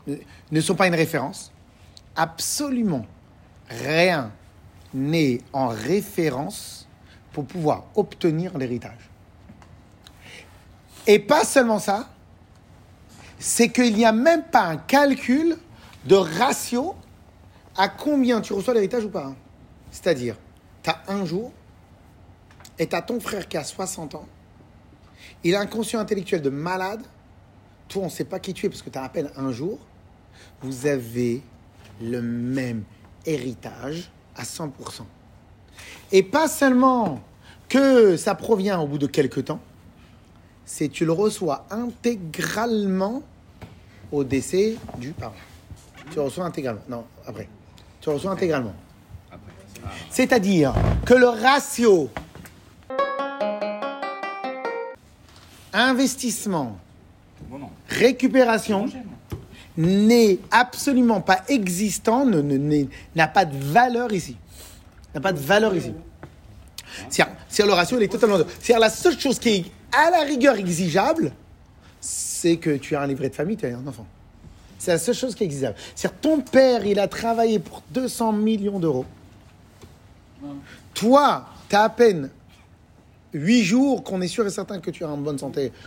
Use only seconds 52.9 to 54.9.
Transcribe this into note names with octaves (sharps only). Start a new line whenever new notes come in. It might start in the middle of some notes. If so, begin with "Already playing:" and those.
Already playing: C4
C#5
C#4
G#3
G#3
C#4
G4
G4
C4
A#4